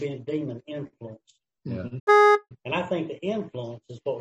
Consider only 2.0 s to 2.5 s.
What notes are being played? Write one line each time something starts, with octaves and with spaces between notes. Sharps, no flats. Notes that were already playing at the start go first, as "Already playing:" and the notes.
G#4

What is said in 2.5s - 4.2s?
And I think the influence is what